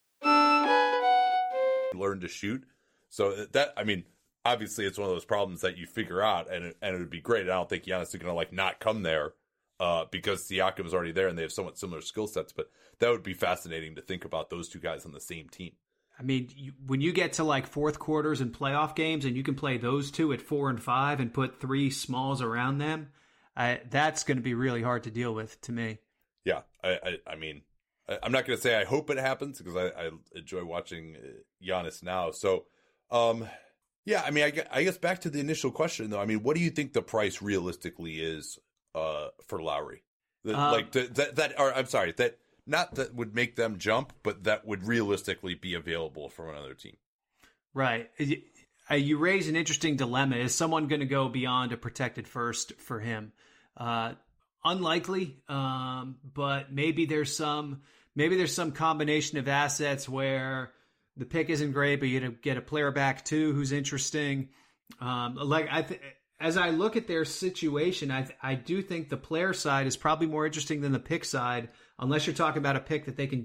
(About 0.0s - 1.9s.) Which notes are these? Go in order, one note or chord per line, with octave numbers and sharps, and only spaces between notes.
D4 E6
B4 G#5
F#5
C5